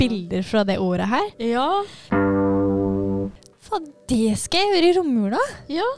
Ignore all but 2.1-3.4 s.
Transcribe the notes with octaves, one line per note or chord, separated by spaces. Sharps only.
G2